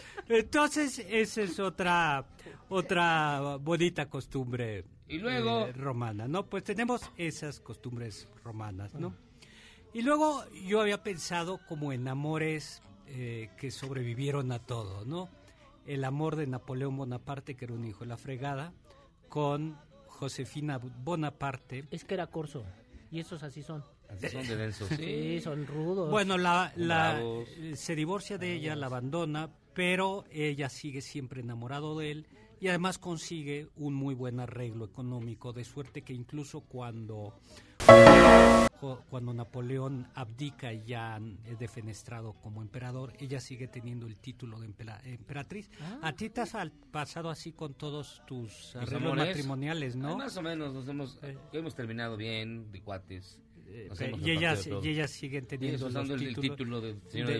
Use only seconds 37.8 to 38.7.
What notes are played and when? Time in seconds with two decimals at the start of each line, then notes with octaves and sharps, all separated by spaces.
37.89 A#2 C#5 E5
38.07 A#1
38.25 A#3